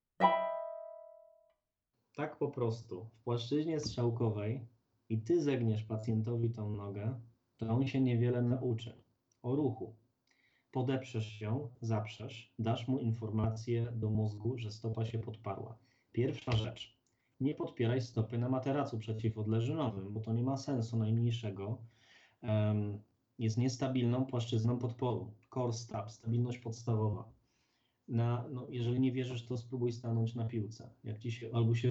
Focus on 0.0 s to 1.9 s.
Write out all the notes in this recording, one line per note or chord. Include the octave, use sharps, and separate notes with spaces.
D#5 E5 G5 B5